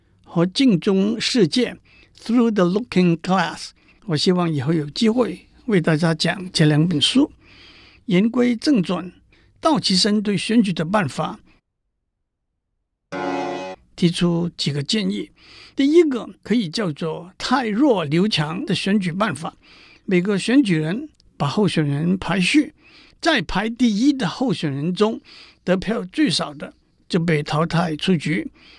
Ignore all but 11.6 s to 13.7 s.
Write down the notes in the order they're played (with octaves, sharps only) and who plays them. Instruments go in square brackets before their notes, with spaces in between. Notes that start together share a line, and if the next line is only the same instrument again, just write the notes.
[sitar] F#2 [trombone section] D3 C#4 F4